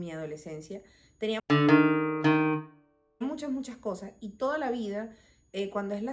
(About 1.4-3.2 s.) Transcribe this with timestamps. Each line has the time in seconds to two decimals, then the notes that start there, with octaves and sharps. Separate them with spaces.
1.50 D3
1.69 D#3
2.24 D#3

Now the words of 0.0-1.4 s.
mi adolescencia tenía